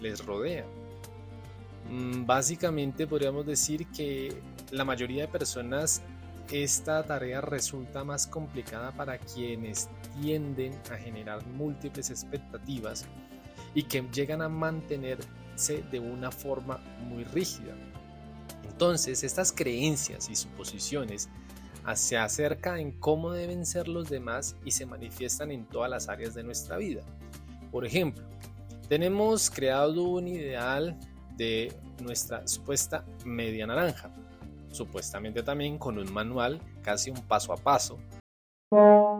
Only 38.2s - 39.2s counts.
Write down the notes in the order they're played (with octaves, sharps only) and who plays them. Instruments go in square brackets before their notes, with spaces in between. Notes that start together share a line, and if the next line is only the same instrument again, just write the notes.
[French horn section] G#3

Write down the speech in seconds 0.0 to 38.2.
les rodean. Mm, básicamente podríamos decir que la mayoría de personas esta tarea resulta más complicada para quienes tienden a generar múltiples expectativas y que llegan a mantenerse de una forma muy rígida. Entonces, estas creencias y suposiciones se acercan en cómo deben ser los demás y se manifiestan en todas las áreas de nuestra vida. Por ejemplo, tenemos creado un ideal de nuestra supuesta media naranja, supuestamente también con un manual casi un paso a paso